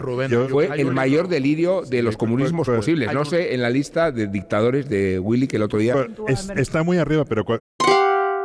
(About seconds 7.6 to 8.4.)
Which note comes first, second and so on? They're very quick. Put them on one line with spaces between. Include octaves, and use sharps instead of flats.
C6 F#5 G4 F5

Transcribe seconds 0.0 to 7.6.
Rubén, Fue el mayor libro- delirio de los comunismos pues, posibles. No un- sé, en la lista de dictadores de Willy que el otro día... Es- está muy arriba, pero